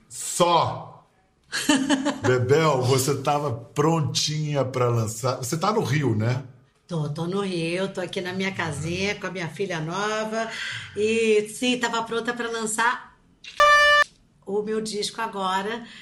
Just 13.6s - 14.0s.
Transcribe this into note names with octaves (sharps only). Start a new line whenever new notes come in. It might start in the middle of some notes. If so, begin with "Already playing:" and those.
Already playing: D5